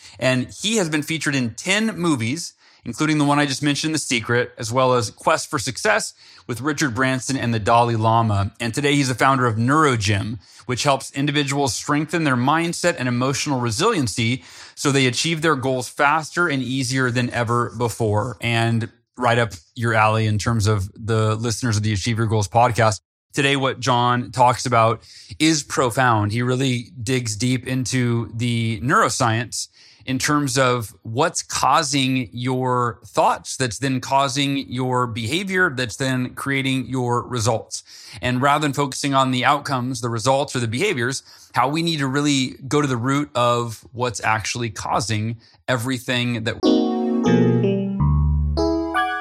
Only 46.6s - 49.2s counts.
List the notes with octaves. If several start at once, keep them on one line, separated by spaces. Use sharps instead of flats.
A#3 C4 D#4 F#4
B2 F3 A#3 G#4 A4
G3
D2
E4 G#4
F#5 D6 F#6 G#6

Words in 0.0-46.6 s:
And he has been featured in 10 movies, including the one I just mentioned, The Secret, as well as Quest for Success with Richard Branson and the Dalai Lama. And today he's the founder of NeuroGym, which helps individuals strengthen their mindset and emotional resiliency so they achieve their goals faster and easier than ever before. And right up your alley in terms of the listeners of the Achieve Your Goals podcast. Today, what John talks about is profound. He really digs deep into the neuroscience in terms of what's causing your thoughts that's then causing your behavior that's then creating your results. And rather than focusing on the outcomes, the results or the behaviors, how we need to really go to the root of what's actually causing everything that